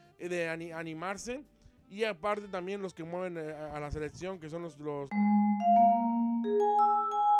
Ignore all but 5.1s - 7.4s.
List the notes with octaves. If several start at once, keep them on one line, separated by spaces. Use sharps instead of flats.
G#3
F5
A#3
G#4
G#5
E6
G#5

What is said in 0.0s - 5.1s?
eh, de ani- animarse. Y aparte también los que mueven eh, a a la selección, que son los, los